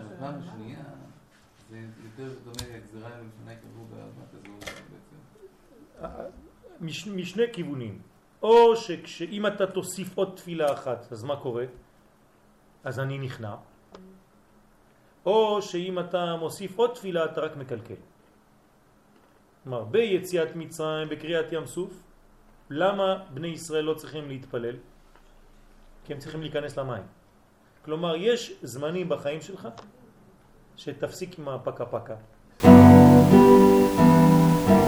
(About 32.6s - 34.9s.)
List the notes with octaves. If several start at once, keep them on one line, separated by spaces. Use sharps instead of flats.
G2 D3 F#3 B3 E4
G3 B3 D4 G4
E3 G3 B3 D4
D3 G3 A#3 E4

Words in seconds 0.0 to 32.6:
הפעם השנייה זה יותר דומה לגזירה מלפני קבעו באדמת הזו בעצם. מש, משני כיוונים. או שאם אתה תוסיף עוד תפילה אחת, אז מה קורה? אז אני נכנע. או שאם אתה מוסיף עוד תפילה, אתה רק מקלקל. כלומר, ביציאת מצרים, בקריאת ים סוף, למה בני ישראל לא צריכים להתפלל? כי הם צריכים להיכנס למים. כלומר, יש זמנים בחיים שלך שתפסיק עם הפקה פקה.